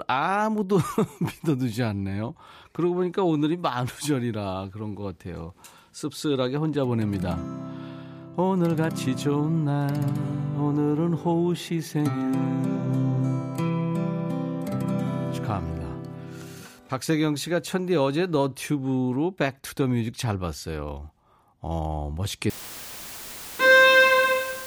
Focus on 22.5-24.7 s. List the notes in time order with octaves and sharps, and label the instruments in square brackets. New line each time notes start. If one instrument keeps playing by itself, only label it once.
[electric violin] C5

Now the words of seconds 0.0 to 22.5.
아무도 믿어두지 않네요. 그러고 보니까 오늘이 만우절이라 그런 것 같아요. 씁쓸하게 혼자 보냅니다. 오늘 같이 좋은 날, 오늘은 호우 씨 생일. 축하합니다. 박세경 씨가 천디 어제 너튜브로 Back to the Music 잘 봤어요. 어, 멋있게